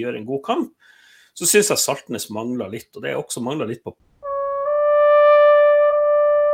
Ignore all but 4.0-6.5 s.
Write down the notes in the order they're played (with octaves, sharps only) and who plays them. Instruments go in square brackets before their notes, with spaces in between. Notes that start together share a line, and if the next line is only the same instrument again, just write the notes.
[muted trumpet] C#5
D5
D5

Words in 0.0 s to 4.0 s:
gjør en god kamp. Så syns jeg Saltnes mangler litt, og det er også mangla litt på